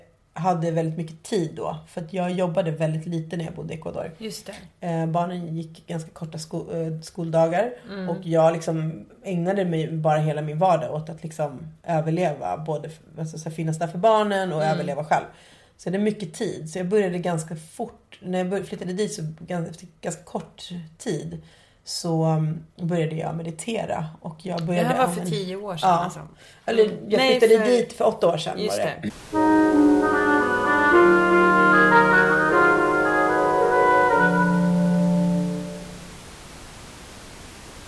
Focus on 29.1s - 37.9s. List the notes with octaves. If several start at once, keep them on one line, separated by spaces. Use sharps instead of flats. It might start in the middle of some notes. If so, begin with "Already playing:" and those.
G#2 F#3 D#4
D4
D#4
D4
B3
D4
D#2 D#3 F#3 F4
F4
G#4
A#4
F#4
D#4
G#2 D#3 F#3 F4
F4
G#4
B4
G#4
A#4
B4
D3 F3 A#4
B4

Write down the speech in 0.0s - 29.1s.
hade väldigt mycket tid då. För att jag jobbade väldigt lite när jag bodde i Ecuador. Just det. Eh, barnen gick ganska korta eh, skoldagar. Och jag liksom ägnade mig bara hela min vardag åt att liksom överleva. Både alltså, finnas där för barnen och överleva själv. Så det är mycket tid. Så jag började ganska fort. När jag flyttade dit så gan- efter ganska kort tid så um, började jag meditera. Och jag Det började här var för tio år sedan Ja. alltså. Eller jag Nej, flyttade för- dit för åtta år sedan Just var det, det.